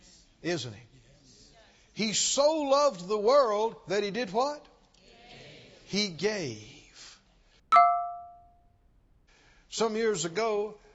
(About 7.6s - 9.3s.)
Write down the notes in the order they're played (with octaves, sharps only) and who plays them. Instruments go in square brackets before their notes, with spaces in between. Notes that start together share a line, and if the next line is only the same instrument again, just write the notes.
[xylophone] F5 D6 E6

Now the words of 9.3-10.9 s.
Some years ago,